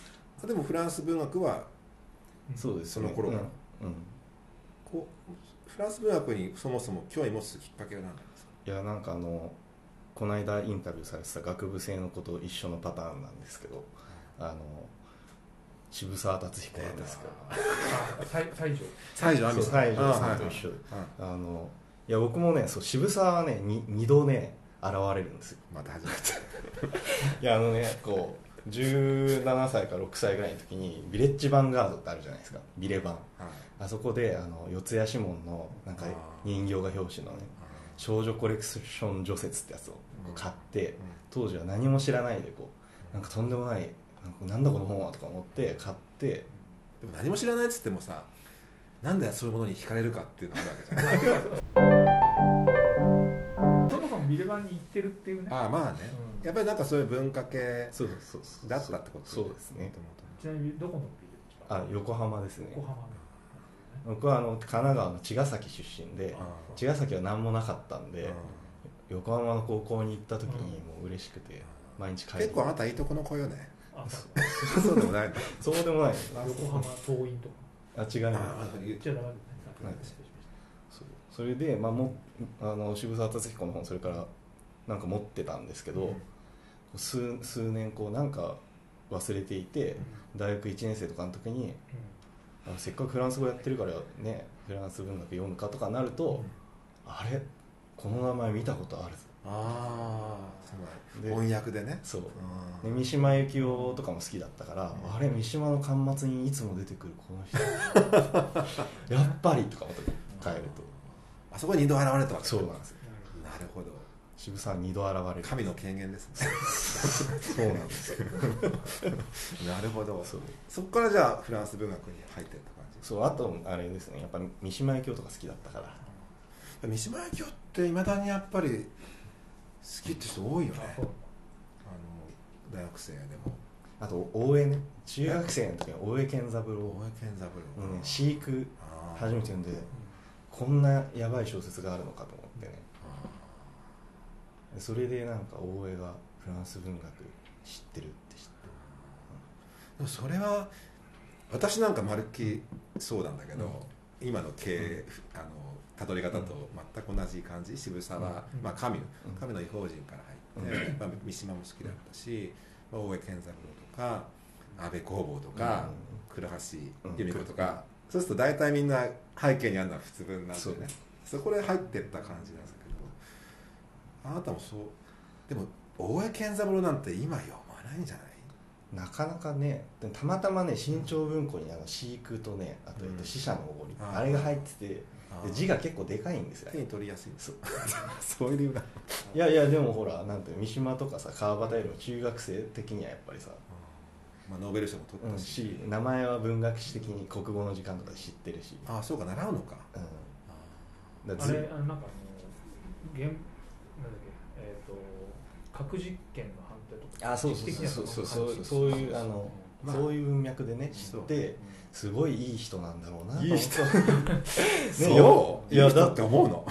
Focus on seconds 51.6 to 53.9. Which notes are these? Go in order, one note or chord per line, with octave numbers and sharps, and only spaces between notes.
G2 D3 C5
D5
G5
A5
G2 D3 G5
C5
D5
C5
G2 D3
G2 D3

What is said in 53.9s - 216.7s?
そもそもビレバンに行ってるっていうね。ああまあね、うん。やっぱりなんかそういう文化系そうそうそうだったってことそうですね。ちなみにどこのビレバンあ横浜ですね。横浜の。僕はあの神奈川の茅ヶ崎出身で茅ヶ崎は何もなかったんでうん横浜の高校に行った時にもう嬉しくて毎日帰る結構あなたいいとこの子よね。あ そう。そうでもないそうでもない。横浜桐蔭とかあ違いますそれで、まあ、もあの渋沢達彦の本それからなんか持ってたんですけど、数数年こうなんか忘れていて、大学1年生とかの時に たあせっかくフランス語やってるからねフランス文学読むかとかなると、あれ？この名前見たことあるぞ。ああ翻訳でね。そう。うん。で三島由紀夫とかも好きだったから、うん。あれ三島の巻末にいつも出てくるこの人。やっぱりとか思って帰るとあそこに二度現れたわけそうなんです。よなるほど。渋沢二度現れる。神の権限ですね。そうなんです。よなるほど。そこからじゃあフランス文学に入ってった感じ？そうあとあれですね。やっぱり三島由紀夫とか好きだったから。三島由紀夫っていまだにやっぱり好きって人多いよね。あの大学生でも。あと大江ね。中学生の時は大江健三郎。大江健三郎。のね飼育初めて読んでこんなやばい小説があるのかと思ってね。でそれでなんか大江がフランス文学知ってるって知ってでもそれは私なんかまるっきりそうなんだけど、今の経営、あのたどり方と全く同じ感じ。渋沢、うん。まあ、神うん。神の異邦人から入って、まあ、三島も好きだったし、まあ、大江健三郎とか安倍公房とか、倉橋由美子とか、そうすると大体みんな背景にあるのは普通文なんでね。そこで入ってった感じなんですけど。あなたもそう。でも大江健三郎なんて今読まないんじゃない？なかなかねでたまたまね新潮文庫にあの飼育とねあとえっうん。と死者のおごり、あー。あれが入ってて字が結構でかいんですよ。手に取りやすいそう。そういう理由だいやいやでもほらなんて三島とかさ川端よりも中学生的にはやっぱりさ、まあノーベル賞も取うん、ったし、し名前は文学史的に国語の時間とかで知ってるし、ああそうか習うのか。うん、だかあれあのなんかあの現なんだっけえっ、と核実験の判定とかあそうそうそう。そうそうそう。いうあの、まあそういう文脈でね知ってすごいいい人なんだろうないい人。ねそういやだって思うの？